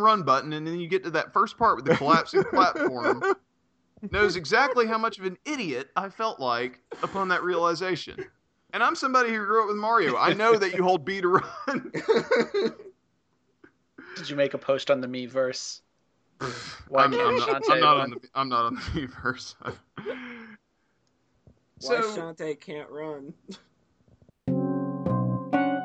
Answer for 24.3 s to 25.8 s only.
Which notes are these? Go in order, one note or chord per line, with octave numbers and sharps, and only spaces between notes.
C#3 F#3 C4
B1 E2 C5
C#4 D4 F#5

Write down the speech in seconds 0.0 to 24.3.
run button, and then you get to that first part with the collapsing platform, knows exactly how much of an idiot I felt like upon that realization. And I'm somebody who grew up with Mario. I know that you hold B to run. Did you make a post on the Miiverse? Why I'm, I'm, not, I'm, not on the, I'm not on the Miiverse. Why so, Shantae can't run?